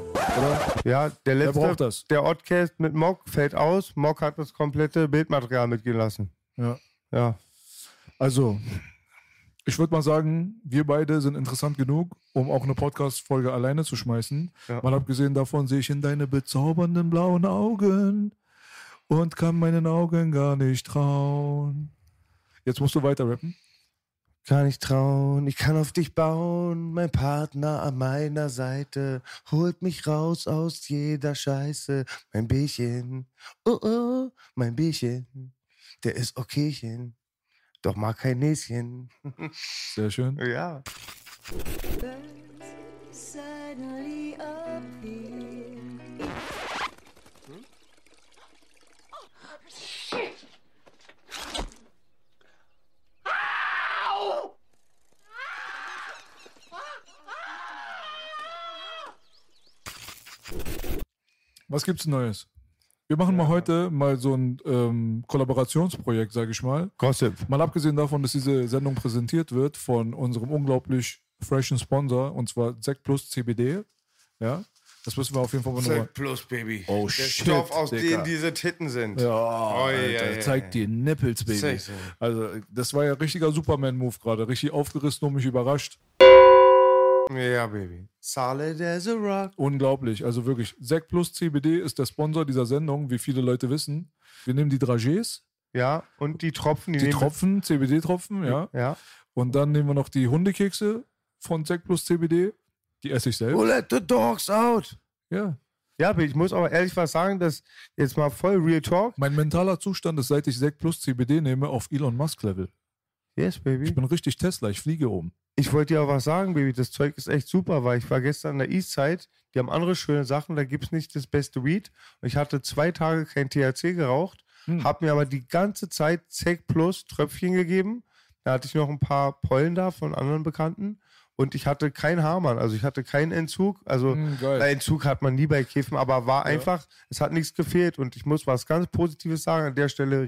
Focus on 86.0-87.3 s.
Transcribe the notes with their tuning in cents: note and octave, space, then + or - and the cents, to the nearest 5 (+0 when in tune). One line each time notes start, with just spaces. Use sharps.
F#4 +40 C5 +0 B5 +0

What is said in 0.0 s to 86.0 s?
Oder? Ja, der letzte, braucht das? der Oddcast mit Mock fällt aus. Mock hat das komplette Bildmaterial mitgehen lassen. Ja. Ja. Also, ich würde mal sagen, wir beide sind interessant genug, um auch eine Podcast-Folge alleine zu schmeißen. Ja. Mal abgesehen davon sehe ich in deine bezaubernden blauen Augen und kann meinen Augen gar nicht trauen. Jetzt musst du weiter rappen. Kann ich trauen, ich kann auf dich bauen. Mein Partner an meiner Seite holt mich raus aus jeder Scheiße. Mein Bierchen, oh oh, mein Bierchen, der ist okaychen, doch mag kein Näschen. Sehr schön. Ja. Was gibt's Neues? Wir machen mal heute mal so ein ähm, Kollaborationsprojekt, sage ich mal. Gossip. Mal abgesehen davon, dass diese Sendung präsentiert wird von unserem unglaublich freshen Sponsor, und zwar Sekt Plus CBD. Ja, das müssen wir auf jeden Fall mal nochmal. plus, Baby. Oh, Der shit, Stoff, aus Digga. dem diese Titten sind. Ja, Oi, Alter, oi, oi, zeig oi. die Nippels, Baby. Zeig sie. Also, das war ja richtiger Superman-Move gerade. Richtig aufgerissen und mich überrascht.